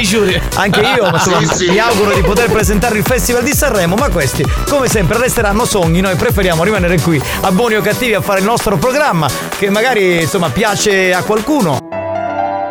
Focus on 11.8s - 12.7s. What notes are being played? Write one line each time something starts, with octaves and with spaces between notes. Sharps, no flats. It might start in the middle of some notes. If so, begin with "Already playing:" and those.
Already playing: E3
G2 E5
F5
D4 F5
G5